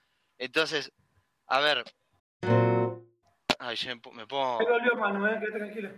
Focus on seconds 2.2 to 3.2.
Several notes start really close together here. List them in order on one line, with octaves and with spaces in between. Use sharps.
F#3 A#2 C4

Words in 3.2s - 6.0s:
Ay, me, pongo. Manu, eh, tranquilo.